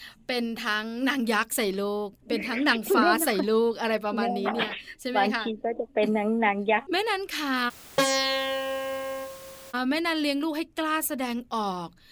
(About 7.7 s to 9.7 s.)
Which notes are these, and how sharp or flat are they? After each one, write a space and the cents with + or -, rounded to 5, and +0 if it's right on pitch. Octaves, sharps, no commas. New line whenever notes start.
C4 +40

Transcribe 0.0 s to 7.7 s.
เป็นทั้งนางยักษ์ใส่ลูก เป็นทั้งนางฟ้าใส่ลูกอะไรประมาณนี้เนี่ยใช่ไหมบางคะทีก็จะเป็นนางนางยักษ์แม่นันขา